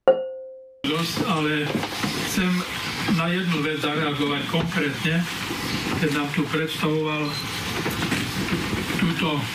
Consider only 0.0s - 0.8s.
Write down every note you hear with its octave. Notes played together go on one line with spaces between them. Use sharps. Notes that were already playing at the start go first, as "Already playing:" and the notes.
C5